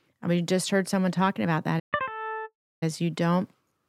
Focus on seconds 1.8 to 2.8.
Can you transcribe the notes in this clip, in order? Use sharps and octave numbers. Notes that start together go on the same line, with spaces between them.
D5
C5
A4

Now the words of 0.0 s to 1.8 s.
I mean, just heard someone talking about that.